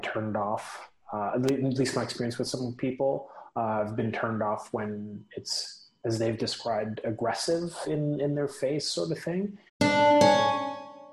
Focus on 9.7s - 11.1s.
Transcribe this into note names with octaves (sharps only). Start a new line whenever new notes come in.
D4
C#4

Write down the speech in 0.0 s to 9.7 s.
turned off. Uh, at least my experience with some people, uh, have been turned off when it's, as they've described, aggressive in, in their face sort of thing.